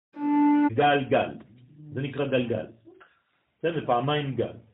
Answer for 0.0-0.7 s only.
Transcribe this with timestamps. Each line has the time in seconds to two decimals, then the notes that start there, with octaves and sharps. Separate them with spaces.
0.18 D4